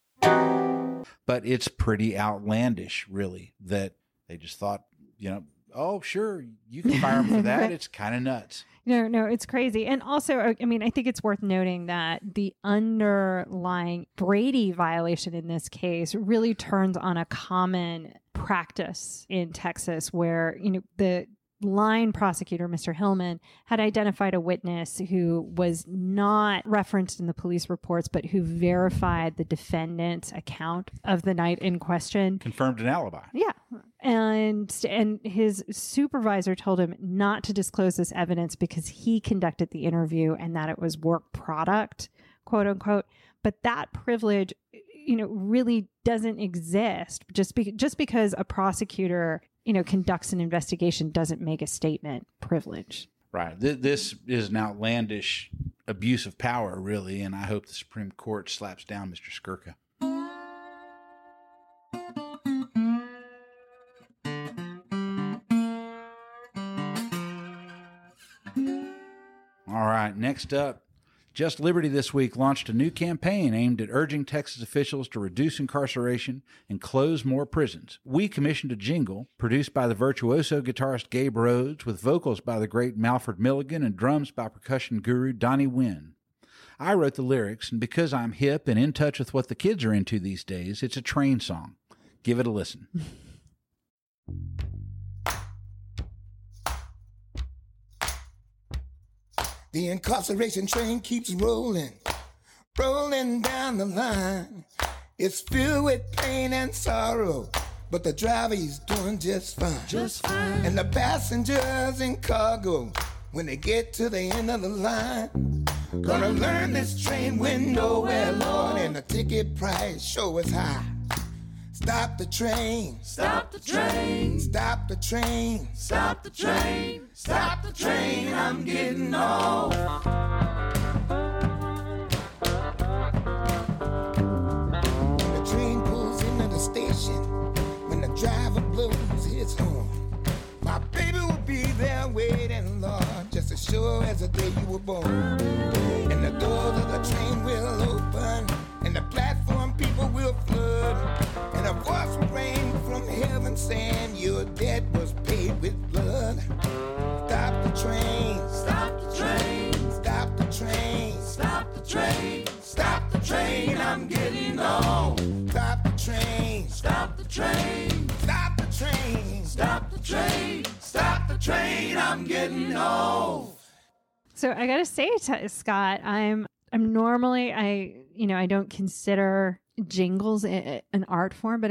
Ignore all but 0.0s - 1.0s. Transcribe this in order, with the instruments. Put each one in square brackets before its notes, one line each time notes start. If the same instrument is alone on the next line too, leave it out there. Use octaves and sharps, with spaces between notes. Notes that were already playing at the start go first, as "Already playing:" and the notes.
[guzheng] E3 F#3 D#4 [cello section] C4 [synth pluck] F#4 D#5 F#5 [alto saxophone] G4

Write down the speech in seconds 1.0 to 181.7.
but it's pretty outlandish, really, that they just thought, you know, oh, sure, you can fire him for that. it's kind of nuts. No, no, it's crazy. And also, uh, I mean, I think it's worth noting that the underlying Brady violation in this case really turns on a common practice in Texas where, you know, the line prosecutor, Mr. Hillman, had identified a witness who was not referenced in the police reports, but who verified the defendant's account of the night in question. Confirmed an alibi. Yeah. And and his supervisor told him not to disclose this evidence because he conducted the interview and that it was work product, quote unquote. But that privilege, you know, really doesn't exist just be, just because a prosecutor you know, conducts an investigation doesn't make a statement privilege. Right. This is an outlandish abuse of power, really, and I hope the Supreme Court slaps down Mr. Skurka. All right, next up, just Liberty this week launched a new campaign aimed at urging Texas officials to reduce incarceration and close more prisons. We commissioned a jingle produced by the virtuoso guitarist Gabe Rhodes with vocals by the great Malford Milligan and drums by percussion guru Donnie Wynn. I wrote the lyrics, and because I'm hip and in touch with what the kids are into these days, it's a train song. Give it a listen. The incarceration train keeps rolling, rolling down the line. It's filled with pain and sorrow, but the driver is doing just fine. Just fine. And the passengers in cargo, when they get to the end of the line, gonna learn this train went nowhere, Lord, and the ticket price sure is high. Stop the train. Stop the train. Stop the train. Stop the train. Stop the train. I'm getting off. When the train pulls into the station when the driver blows his horn. My baby will be there waiting, Lord, just as sure as the day you were born. And the doors of the train will open, and the platform people will flood. And a voice will ring from heaven saying, Your debt was So I got to say, Scott, I'm I'm normally I you know I don't consider jingles an art form, but